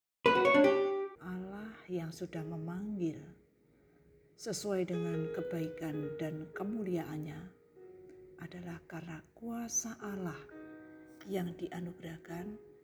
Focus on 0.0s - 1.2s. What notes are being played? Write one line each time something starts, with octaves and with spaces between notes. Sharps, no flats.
B4
F#4
C#5
D4
G4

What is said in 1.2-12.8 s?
Allah yang sudah memanggil sesuai dengan kebaikan dan kemuliaannya adalah karena kuasa Allah yang dianugerahkan